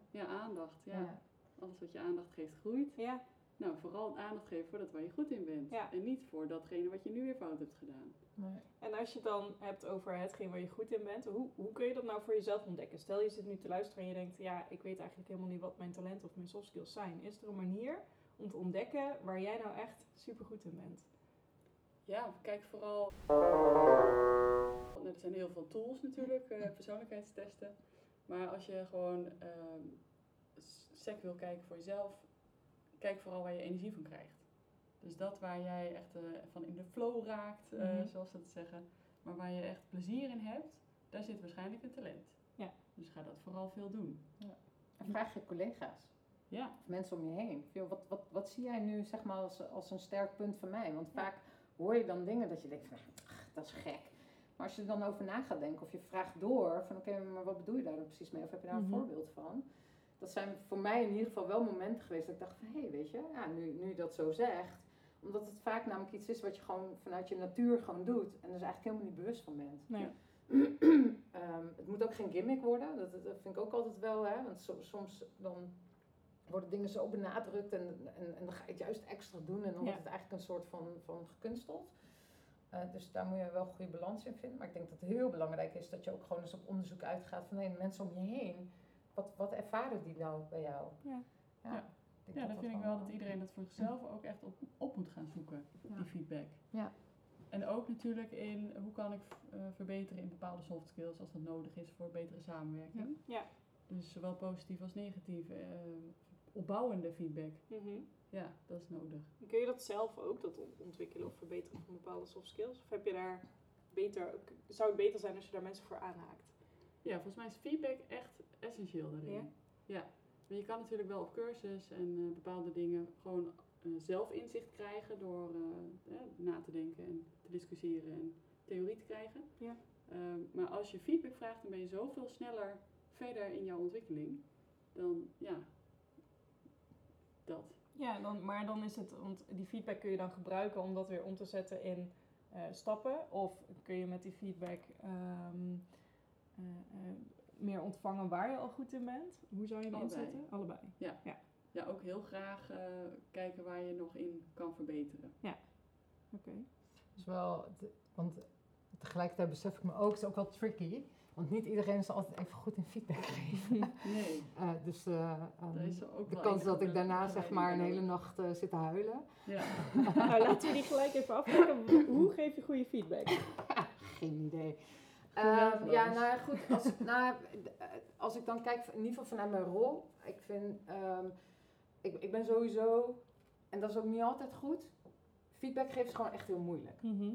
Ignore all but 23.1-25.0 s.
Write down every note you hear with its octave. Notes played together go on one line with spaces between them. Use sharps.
D3
F3
D#3
D3
D#3
C3
B2